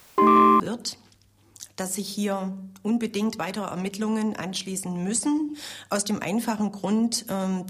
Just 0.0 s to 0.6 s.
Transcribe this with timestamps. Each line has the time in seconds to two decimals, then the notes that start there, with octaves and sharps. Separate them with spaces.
0.18 A3 D#4 G4 C6
0.27 D6
0.36 C6